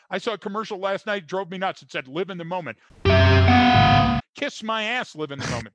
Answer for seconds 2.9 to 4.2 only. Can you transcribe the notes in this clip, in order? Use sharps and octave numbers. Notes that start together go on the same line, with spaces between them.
F#2 G4 E5
A#3 B3 F#5
G#1 C#2 A2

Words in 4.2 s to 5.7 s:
Kiss my ass live in the moment.